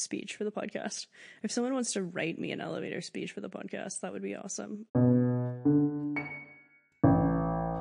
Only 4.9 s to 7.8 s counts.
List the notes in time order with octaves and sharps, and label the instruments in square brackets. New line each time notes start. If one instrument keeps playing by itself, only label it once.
[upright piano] B2
D3
C#7
A1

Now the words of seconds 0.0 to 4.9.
speech for the podcast. If someone wants to write me an elevator speech for the podcast, that would be awesome.